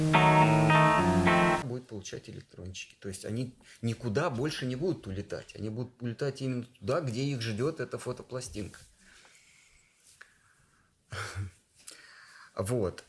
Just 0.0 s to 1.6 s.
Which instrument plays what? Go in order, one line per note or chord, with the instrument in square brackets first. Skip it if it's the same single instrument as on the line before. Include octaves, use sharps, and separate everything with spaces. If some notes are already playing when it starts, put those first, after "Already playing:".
Already playing: [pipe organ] D#3
[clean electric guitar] F#3 A3 D#4
A2
A3 D#4
[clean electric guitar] F#2 [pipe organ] F3
[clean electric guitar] D#3 A3 C4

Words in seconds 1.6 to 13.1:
будет получать электрончики. То есть они никуда больше не будут улетать. Они будут улетать именно туда, где их ждет эта фотопластинка. Вот,